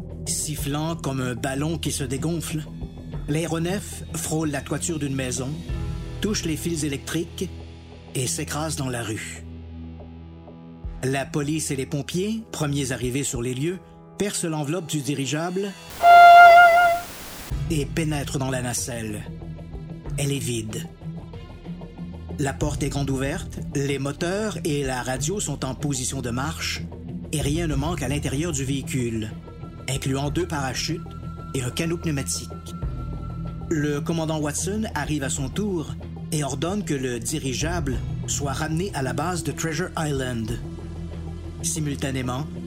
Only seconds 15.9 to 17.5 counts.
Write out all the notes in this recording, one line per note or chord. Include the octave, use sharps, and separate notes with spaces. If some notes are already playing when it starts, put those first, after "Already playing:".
F5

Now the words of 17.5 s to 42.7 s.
et pénètrent dans la nacelle. Elle est vide. La porte est grande ouverte, les moteurs et la radio sont en position de marche et rien ne manque à l'intérieur du véhicule, incluant deux parachutes et un canot pneumatique. Le commandant Watson arrive à son tour et ordonne que le dirigeable soit ramené à la base de Treasure Island. Simultanément,